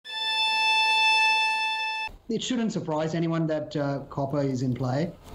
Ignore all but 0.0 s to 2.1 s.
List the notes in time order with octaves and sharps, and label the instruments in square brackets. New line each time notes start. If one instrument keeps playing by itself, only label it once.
[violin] A5 A6